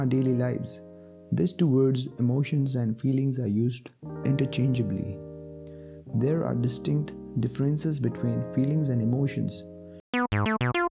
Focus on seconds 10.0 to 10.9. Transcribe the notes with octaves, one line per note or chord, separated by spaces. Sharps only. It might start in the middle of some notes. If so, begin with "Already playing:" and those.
B3
G#2
A3
B2
F4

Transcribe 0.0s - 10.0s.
daily lives, these two words, emotions and feelings, are used interchangeably, there are distinct differences between feelings and emotions.